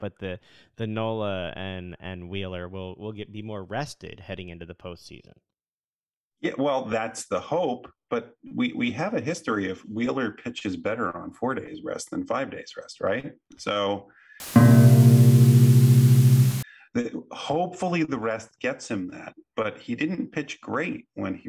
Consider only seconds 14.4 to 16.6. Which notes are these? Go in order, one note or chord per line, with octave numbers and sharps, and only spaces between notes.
C2 F#2 A#2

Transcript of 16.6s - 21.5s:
the, hopefully the rest gets him that. But he didn't pitch great when he